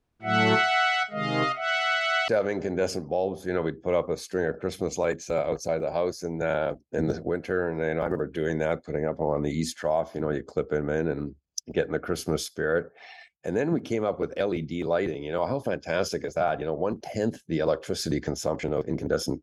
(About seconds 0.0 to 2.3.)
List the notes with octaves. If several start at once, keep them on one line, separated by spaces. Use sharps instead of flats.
A2 F#3 A3 E5 F#5
C3 D#3 G#3 D#5 F5
E5 F#5